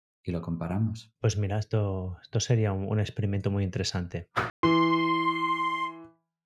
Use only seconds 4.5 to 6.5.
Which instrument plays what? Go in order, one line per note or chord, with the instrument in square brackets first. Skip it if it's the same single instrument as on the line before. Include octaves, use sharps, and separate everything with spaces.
[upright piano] E3 [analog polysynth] C6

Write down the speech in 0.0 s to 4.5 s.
y lo comparamos. Pues mira, esto, esto sería un, experimento muy interesante.